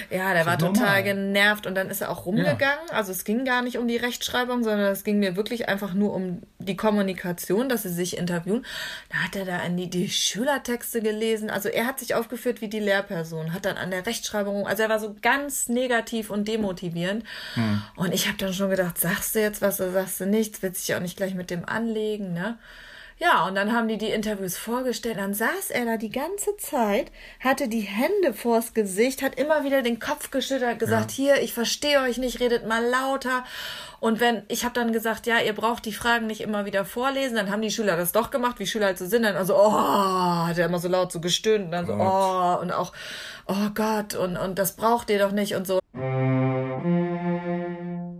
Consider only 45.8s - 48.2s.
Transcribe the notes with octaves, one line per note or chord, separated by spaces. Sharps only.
C3
F3